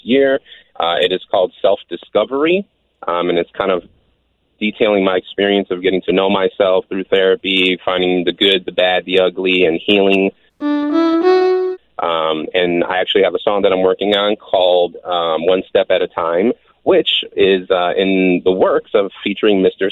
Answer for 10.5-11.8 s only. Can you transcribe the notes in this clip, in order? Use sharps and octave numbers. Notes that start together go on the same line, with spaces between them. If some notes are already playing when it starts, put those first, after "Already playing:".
D4
E4
F#4